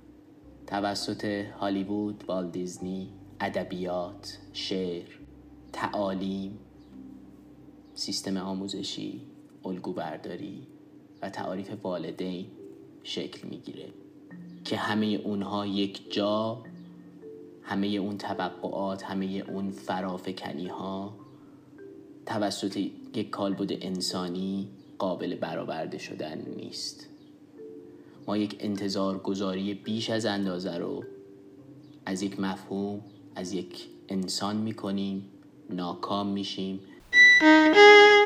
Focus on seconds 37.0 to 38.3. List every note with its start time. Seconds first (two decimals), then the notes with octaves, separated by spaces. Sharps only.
37.14 B6
37.43 D#4
37.75 G#4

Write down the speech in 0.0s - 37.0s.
توسط هالیوود، والت دیزنی، ادبیات، شعر، تعالیم، سیستم آموزشی، الگو برداری و تعاریف والدین شکل می‌گیره که همه اونها یک جا همه اون توقعات همه اون فرافکنی ها توسط یک کالبد انسانی قابل برآورده شدن نیست. ما یک انتظار گذاری بیش از اندازه رو از یک مفهوم از یک انسان می‌کنیم ناکام میشیم